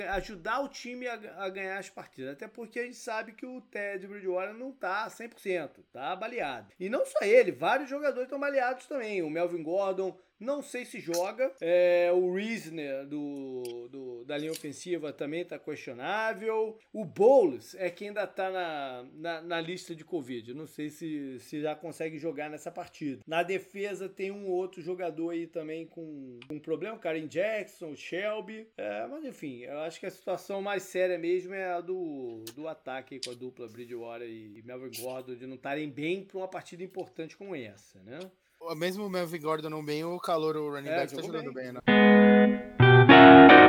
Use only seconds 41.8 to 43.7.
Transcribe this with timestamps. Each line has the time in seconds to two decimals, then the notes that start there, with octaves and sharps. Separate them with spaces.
41.88 G#3 B3
42.80 B2 G4
43.09 C#4 F4 A#4 E5 F#5
43.49 D#4 F#4 A#4 C5 D5 F#5